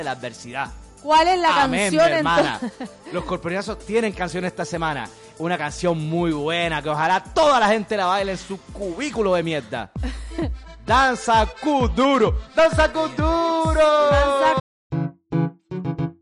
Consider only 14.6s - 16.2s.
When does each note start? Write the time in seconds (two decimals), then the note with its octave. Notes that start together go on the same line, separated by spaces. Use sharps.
14.92 C#3 E3
15.32 C#3 E3
15.71 D3 F#3
15.85 C#3 E3
15.98 C#3 E3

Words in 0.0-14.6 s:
la adversidad. ¿Cuál es la Amén, canción hermana. Los corporionazos tienen canción esta semana. Una canción muy buena que ojalá toda la gente la baile en su cubículo de mierda. Danza Kuduro, Danza Kuduro. Danza